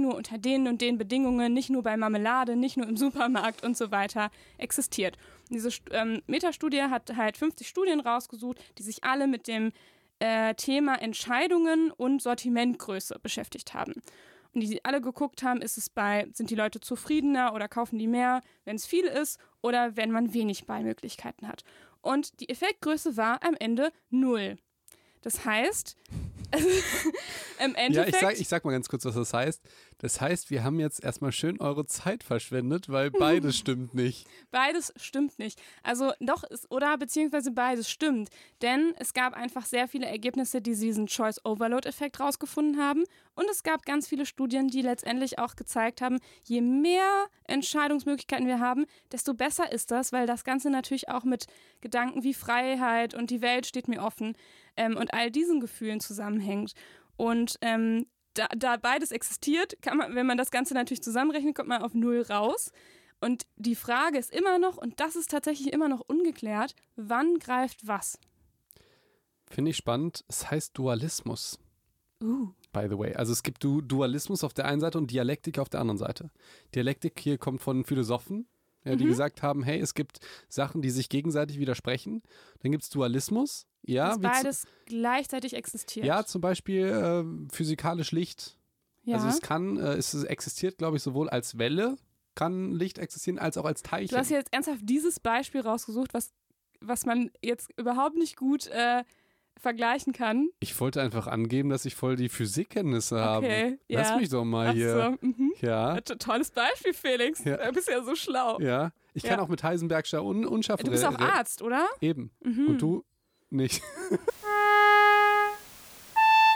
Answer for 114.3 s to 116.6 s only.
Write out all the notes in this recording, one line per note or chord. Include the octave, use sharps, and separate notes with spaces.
G#4
A5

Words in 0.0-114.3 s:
nur unter den und den Bedingungen, nicht nur bei Marmelade, nicht nur im Supermarkt und so weiter existiert. Und diese ähm, Metastudie hat halt 50 Studien rausgesucht, die sich alle mit dem äh, Thema Entscheidungen und Sortimentgröße beschäftigt haben. Und die alle geguckt haben, ist es bei, sind die Leute zufriedener oder kaufen die mehr, wenn es viel ist oder wenn man wenig Beimöglichkeiten hat. Und die Effektgröße war am Ende null. Das heißt, im Ja, Endeffekt. ich sag, ich sag mal ganz kurz, was das heißt. Das heißt, wir haben jetzt erstmal schön eure Zeit verschwendet, weil beides stimmt nicht. Beides stimmt nicht. Also doch, oder beziehungsweise beides stimmt. Denn es gab einfach sehr viele Ergebnisse, die diesen Choice Overload-Effekt rausgefunden haben. Und es gab ganz viele Studien, die letztendlich auch gezeigt haben, je mehr Entscheidungsmöglichkeiten wir haben, desto besser ist das, weil das Ganze natürlich auch mit Gedanken wie Freiheit und die Welt steht mir offen ähm, und all diesen Gefühlen zusammenhängt. Und ähm, da, da beides existiert, kann man, wenn man das Ganze natürlich zusammenrechnet, kommt man auf null raus. Und die Frage ist immer noch, und das ist tatsächlich immer noch ungeklärt, wann greift was? Finde ich spannend. Es heißt Dualismus. Uh. By the way. Also es gibt du Dualismus auf der einen Seite und Dialektik auf der anderen Seite. Dialektik hier kommt von Philosophen, ja, die Mhm. gesagt haben, hey, es gibt Sachen, die sich gegenseitig widersprechen. Dann gibt es Dualismus. Ja, dass beides gleichzeitig existiert. ja, zum Beispiel äh, physikalisch Licht. Ja. Also es kann, äh, es existiert, glaube ich, sowohl als Welle kann Licht existieren, als auch als Teilchen. Du hast jetzt ernsthaft dieses Beispiel rausgesucht, was, was man jetzt überhaupt nicht gut äh, vergleichen kann. ich wollte einfach angeben, dass ich voll die Physikkenntnisse habe. Okay, Lass ja. mich doch mal Ach hier. so, mhm. Ja, To- Tolles Beispiel, Felix. Ja. Du bist ja so schlau. ja. Ich kann auch mit Heisenbergscher un Unschaffen Du bist auch Arzt, oder? Eben. Mhm. Und du nicht.